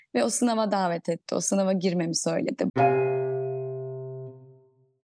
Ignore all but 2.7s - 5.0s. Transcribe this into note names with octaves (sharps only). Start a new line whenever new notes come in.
C3 G4 A4 B4 F5 G#5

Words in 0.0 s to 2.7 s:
ve o sınava davet etti. O sınava girmemi söyledi.